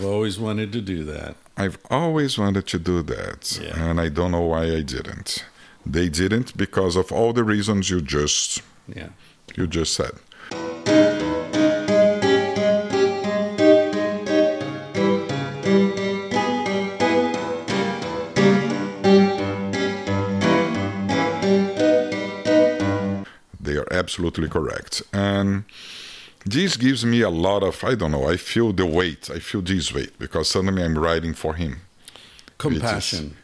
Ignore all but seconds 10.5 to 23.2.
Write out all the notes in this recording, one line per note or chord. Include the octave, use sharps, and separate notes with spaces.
E2
C#3 G#3 D#4
E2
C#3 G#3 D#4
G#3
C#4 G4
G#3
C#4 G4
G#3
D#4 G4 C#5
G#3
D#4 G4 C#5
C#3
E3 G3
C#3
E3 G3
G3
B3 E4 G#4
G3
B3 E4 G#4
E2
C#3 G3 A#3
E2
C#3 G3 A#3
G2
G3 C#4 G4
G2
G3 C#4 G4
G2
E3 G3 A#3 C#4
G2
E3 G3 A#3 C#4
G3
B3 D#4
G3
B3 D#4
G2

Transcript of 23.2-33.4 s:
They are absolutely correct, and this gives me a lot of I don't know. I feel the weight. I feel this weight because suddenly I'm writing for him. Compassion.